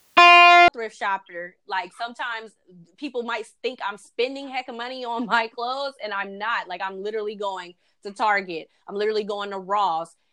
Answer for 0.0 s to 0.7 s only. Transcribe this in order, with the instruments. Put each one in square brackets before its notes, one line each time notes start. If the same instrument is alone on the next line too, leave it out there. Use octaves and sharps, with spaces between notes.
[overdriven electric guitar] F4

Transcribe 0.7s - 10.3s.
thrift shopper. Like sometimes people might think I'm spending heck of money on my clothes, and I'm not. Like I'm literally going to Target. I'm literally going to Ross.